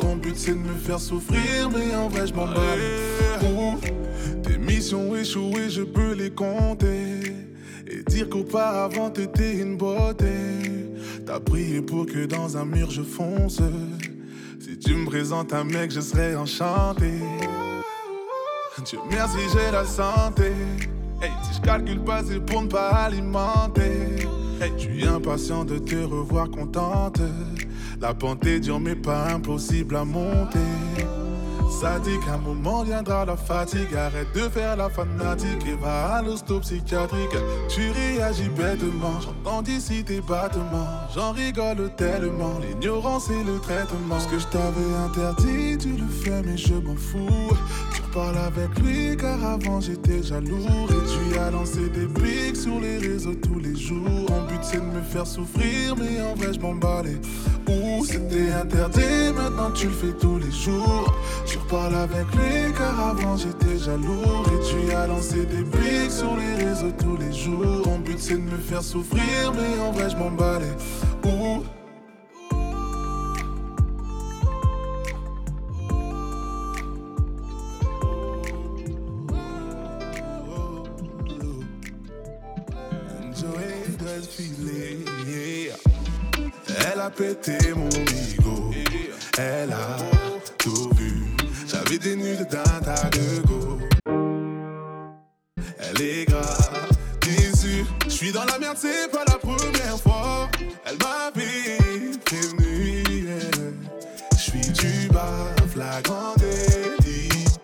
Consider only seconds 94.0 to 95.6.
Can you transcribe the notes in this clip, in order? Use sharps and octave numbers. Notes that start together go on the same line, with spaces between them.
D#3 G3 D#4 A#4